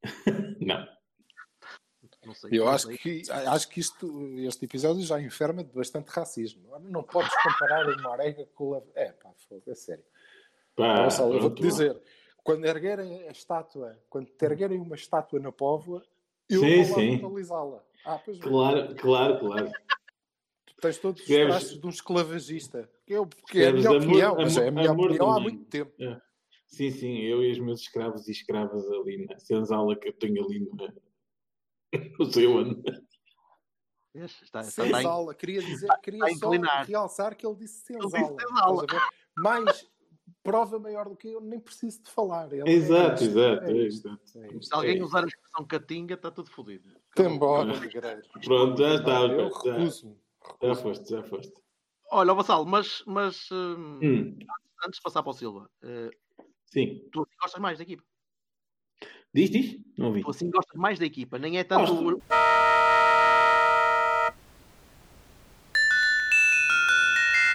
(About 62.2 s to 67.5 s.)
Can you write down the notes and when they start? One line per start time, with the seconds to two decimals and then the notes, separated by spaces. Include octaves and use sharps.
62.31 A#4 D#5 E5
65.75 A6
65.91 F#6
66.03 A6
66.20 A6
66.32 E7
66.52 D#7
66.70 F6
66.89 F#6
67.16 A#6
67.34 C7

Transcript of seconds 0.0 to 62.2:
Não. Não sei. Eu acho sei. que, acho que isto, este episódio já enferma de bastante racismo. Não podes comparar o Marega com o... Lev- É, pá, foda, é sério. Pá, Gonçalo, eu vou-te dizer, quando erguerem a estátua, quando te erguerem uma estátua na Póvoa, eu Sim, vou lá vandalizá-la. Ah, pois bem. Claro, claro, claro. Tu tens todos os traços de um esclavagista. Que é, o- que é a minha amor- opinião, mas é a amor- minha amor opinião há muito tempo. É. Sim, sim, eu e os meus escravos e escravas ali na senzala que eu tenho ali no, onde. Vês? Está, está, está, Senzala, queria dizer, queria só realçar que ele disse Ele senzala. disse senzala. Estás a ver? Mais prova maior do que eu, nem preciso de falar. Ele é Exato, isto, exato, é é exato. é. Se alguém É. usar a expressão catinga, está tudo fodido. Embora, negreiro. Pronto, já está. Eu Já, recuso-me. já foste, já foste. Olha, ó, Vassalo, mas, mas hum, Hum, antes de passar para o Silva, eh, sim. tu assim gostas mais da equipa. Diz, diz? Não ouvi. Tu assim gostas mais da equipa. Nem é tanto Gosto.